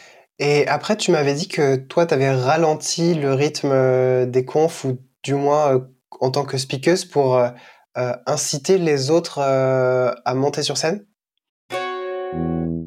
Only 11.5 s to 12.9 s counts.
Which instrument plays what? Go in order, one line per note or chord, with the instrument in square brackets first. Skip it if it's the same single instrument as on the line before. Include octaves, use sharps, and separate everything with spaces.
[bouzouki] C4 F#4 C#5
[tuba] E2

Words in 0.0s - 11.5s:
Et après, tu m'avais dit que toi, tu avais ralenti le rythme des confs ou du moins en tant que speaker pour inciter les autres euh, à monter sur scène?